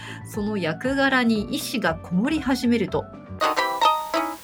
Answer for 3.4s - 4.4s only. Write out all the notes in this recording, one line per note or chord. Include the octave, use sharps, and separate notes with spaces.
D3 D#3 F#4 D#5
E3 C4 G4 B5
D#5 A5 A#5
C#4 D#4 E4